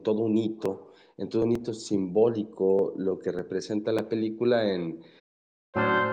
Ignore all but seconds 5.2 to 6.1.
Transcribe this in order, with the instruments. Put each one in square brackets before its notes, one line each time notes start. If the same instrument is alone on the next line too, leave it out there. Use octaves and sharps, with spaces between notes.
[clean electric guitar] A2 C#4 D4 [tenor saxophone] F#3 [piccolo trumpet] C5